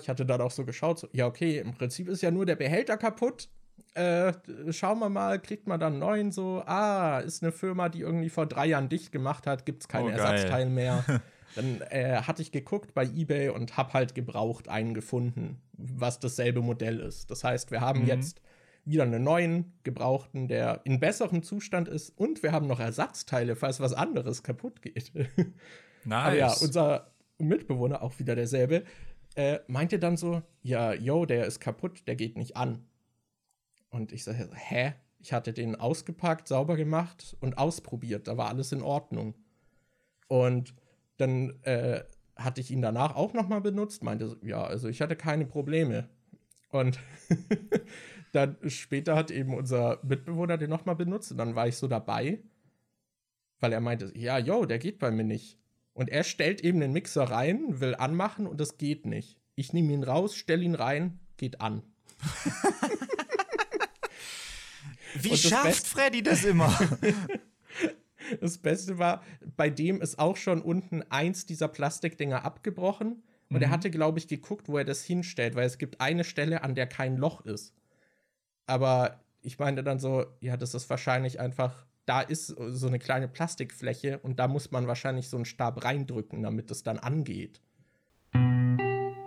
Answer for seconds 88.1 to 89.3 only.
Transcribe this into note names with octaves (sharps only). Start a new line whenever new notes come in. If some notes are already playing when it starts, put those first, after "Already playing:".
B2
G4